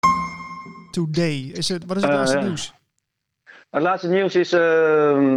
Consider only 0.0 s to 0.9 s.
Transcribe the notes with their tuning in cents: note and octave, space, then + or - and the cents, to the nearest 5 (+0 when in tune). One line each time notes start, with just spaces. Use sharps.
C6 +25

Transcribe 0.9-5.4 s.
today. Is het, wat is het laatste nieuws? Het laatste nieuws is, ehm,